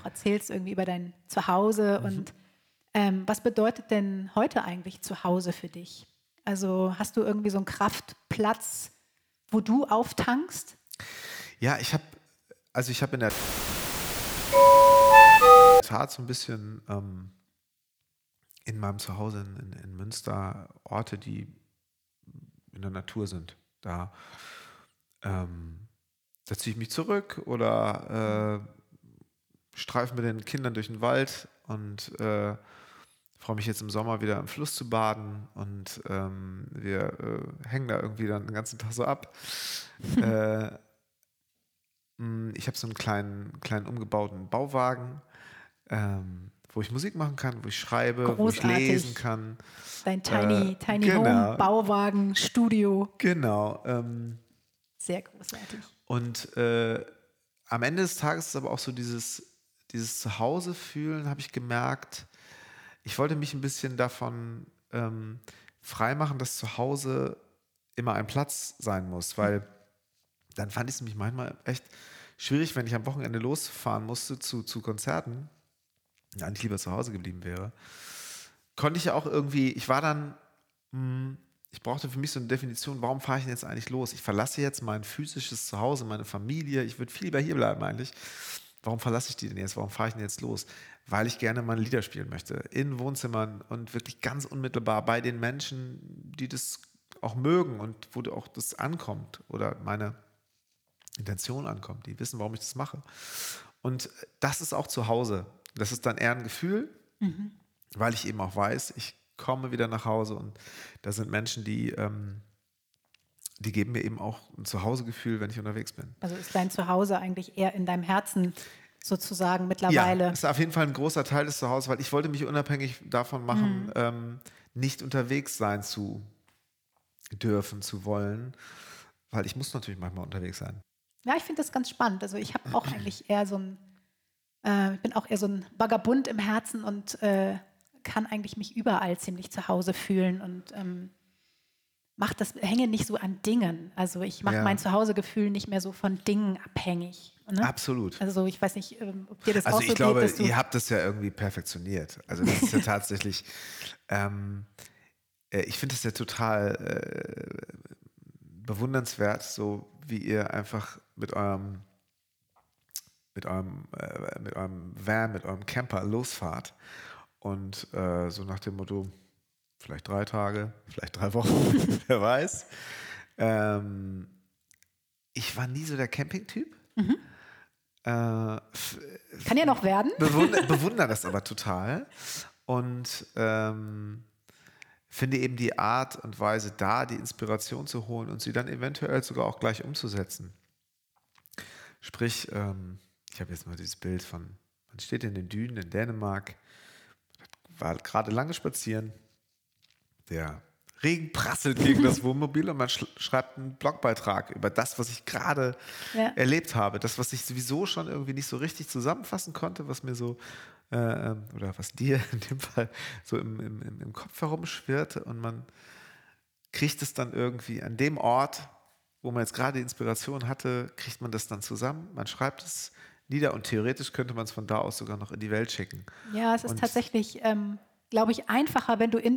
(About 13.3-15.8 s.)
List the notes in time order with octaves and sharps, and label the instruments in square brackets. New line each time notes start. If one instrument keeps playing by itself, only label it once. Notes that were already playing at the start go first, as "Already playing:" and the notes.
[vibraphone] C#5 B5
[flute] A5
[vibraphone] B4 G5 [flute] D#6